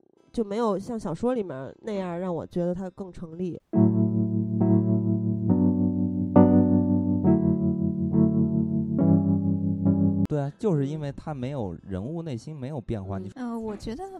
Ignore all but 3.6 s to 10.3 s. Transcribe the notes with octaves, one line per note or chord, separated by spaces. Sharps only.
A2 F#3 A3 E4
A2 F#3 A3 E4
G2 F#3 B3 D4
G2 F#3 B3 D4
F#2 D3 F#3 A3 E4
F#2 D3 F#3 A3 E4
G2 E3 G3 C#4
G2 E3 G3 C#4